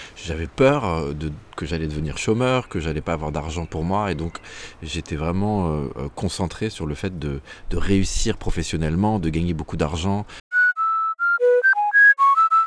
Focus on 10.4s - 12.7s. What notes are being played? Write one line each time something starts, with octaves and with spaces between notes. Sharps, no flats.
F#6
E6
F6
B4
G6
G#5
G#6
C#6
E6
E6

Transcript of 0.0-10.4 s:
j'avais peur de, que j'allais devenir chômeur, que j'allais pas avoir d'argent pour moi, et donc j'étais vraiment concentré sur le fait de, de, réussir professionnellement, de gagner beaucoup d'argent,